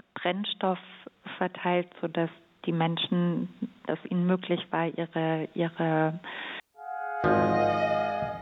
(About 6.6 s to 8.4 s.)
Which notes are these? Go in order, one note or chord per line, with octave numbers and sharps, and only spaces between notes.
G#4 F5 F#5
G#1 F3 D#5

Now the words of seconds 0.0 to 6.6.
Brennstoff verteilt, sodass die Menschen, dass ihnen möglich war, ihre, ihre